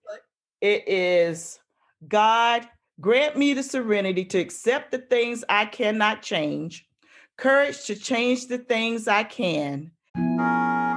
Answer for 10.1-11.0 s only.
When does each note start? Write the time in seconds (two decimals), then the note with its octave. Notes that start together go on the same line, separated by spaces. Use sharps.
10.15 F3 B3 E4 G#5
10.38 C#4 G#4 A#4